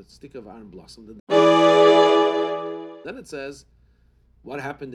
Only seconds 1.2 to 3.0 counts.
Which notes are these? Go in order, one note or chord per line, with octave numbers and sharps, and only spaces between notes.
E3 G#4 D5